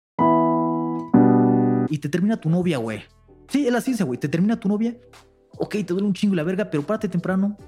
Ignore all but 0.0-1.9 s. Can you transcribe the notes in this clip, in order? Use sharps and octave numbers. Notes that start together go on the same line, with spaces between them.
E3 B3 E4 B5
B2 G3 B3 D4